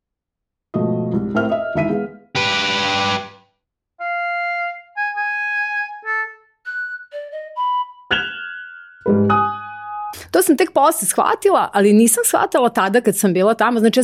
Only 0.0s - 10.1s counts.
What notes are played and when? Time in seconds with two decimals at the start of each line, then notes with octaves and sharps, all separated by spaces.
0.74 G#1 B2 F3 A3 A4 D#5
1.12 C2 G#2
1.34 A2 C4 A#4 E5 F6
1.50 D#5 E5
1.74 E1 D#3 E4 E5 B6 D#7
1.89 G#3 B3 G#4 F5
2.36 G4 B4
4.00 F5
4.97 G#5
5.16 G#5
6.05 A4
6.65 F#6
7.12 D5
7.31 D#5
7.56 B5
8.11 F6 F#6 G#6 E7 F7 G7
9.06 G#2 G3 B4
9.29 G#5 D#6 F#6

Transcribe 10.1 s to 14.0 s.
To sam tek posle shvatila, ali nisam shvatila tada kad sam bila tamo, znači ja